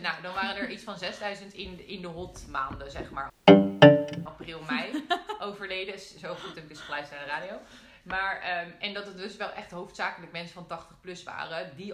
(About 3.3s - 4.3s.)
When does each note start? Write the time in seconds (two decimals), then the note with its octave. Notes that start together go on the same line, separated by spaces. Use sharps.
3.48 G2
3.82 D3